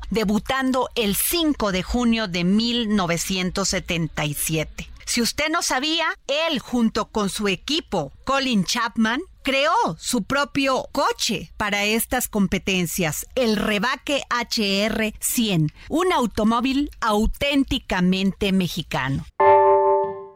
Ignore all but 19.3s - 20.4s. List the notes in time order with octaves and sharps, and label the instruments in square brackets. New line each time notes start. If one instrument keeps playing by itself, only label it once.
[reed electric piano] G4 D5 A5 C6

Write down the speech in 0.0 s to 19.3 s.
debutando el 5 de junio de 1977. Si usted no sabía, él junto con su equipo, Colin Chapman, creó su propio coche para estas competencias, el Rebaque HR 100, un automóvil auténticamente mexicano.